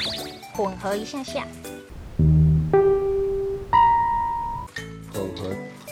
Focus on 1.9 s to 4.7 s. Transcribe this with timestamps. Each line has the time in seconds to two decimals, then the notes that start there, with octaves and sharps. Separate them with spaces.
2.19 D#2
2.74 G4
3.73 A#5 B5